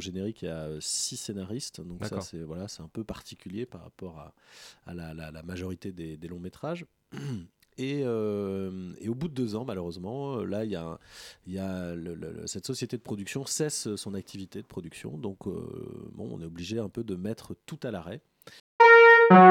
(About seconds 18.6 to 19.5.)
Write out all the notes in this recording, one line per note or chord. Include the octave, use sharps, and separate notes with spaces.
A#4
F#3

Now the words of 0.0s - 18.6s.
générique il y a euh, six scénaristes, donc ça c'est voilà, c'est un peu particulier par rapport à, la, majorité des, des longs métrages. Euh, et, au bout de deux ans, malheureusement, euh, là, y a, cette société de production cesse son activité de production. Donc, euh, bon, on est obligé un peu de mettre tout à l'arrêt.